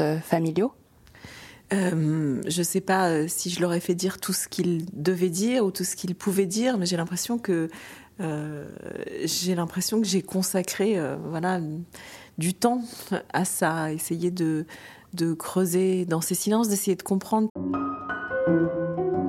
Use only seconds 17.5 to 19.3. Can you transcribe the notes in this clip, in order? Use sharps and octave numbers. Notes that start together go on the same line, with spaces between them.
F#2
D#6
F#6
C5
E3
C5
F#4
F#2